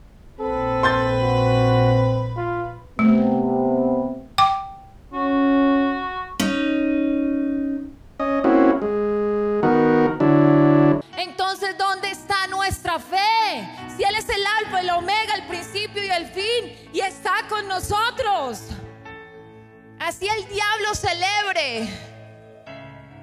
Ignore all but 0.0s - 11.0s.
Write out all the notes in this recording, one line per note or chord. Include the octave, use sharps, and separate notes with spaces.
A#1 C4 A4 B4
C6 G6 A6
F#4
F4
C3 A3 B3
G5 D6
C#4 F#4
C#4 D#4
C#4 D#5
A#3 C4 C#4 E4 F#4
G#3
D#3 B3 F#4 A#4
D3 F#3 D4 E4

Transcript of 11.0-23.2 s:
Entonces, ¿dónde está nuestra fe? Si Él es el alfa, el omega, el principio y el fin, y está con nosotros. Así el diablo celebre.